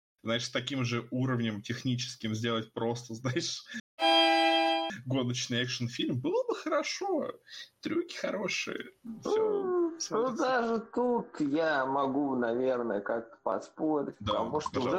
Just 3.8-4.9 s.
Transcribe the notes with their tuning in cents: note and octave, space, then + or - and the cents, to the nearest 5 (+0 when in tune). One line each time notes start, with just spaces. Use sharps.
E4 +0 G5 +40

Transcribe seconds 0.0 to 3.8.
знаешь, с таким же уровнем техническим сделать просто, знаешь,